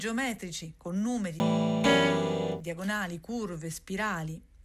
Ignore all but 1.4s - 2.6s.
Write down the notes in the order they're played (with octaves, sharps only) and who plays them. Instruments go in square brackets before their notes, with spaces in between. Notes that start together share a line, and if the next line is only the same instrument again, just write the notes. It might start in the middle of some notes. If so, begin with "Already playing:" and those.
Already playing: [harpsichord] A2 E3 G3
[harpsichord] F#2 E3 G3 B3 D4 [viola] C#4